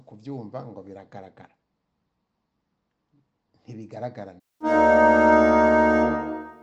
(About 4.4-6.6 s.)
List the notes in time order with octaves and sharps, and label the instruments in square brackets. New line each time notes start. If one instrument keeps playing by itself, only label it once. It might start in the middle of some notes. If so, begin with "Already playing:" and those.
[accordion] D2 A#3 D#4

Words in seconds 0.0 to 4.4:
ukubyumva ngo biragaragara. Ntibigaragara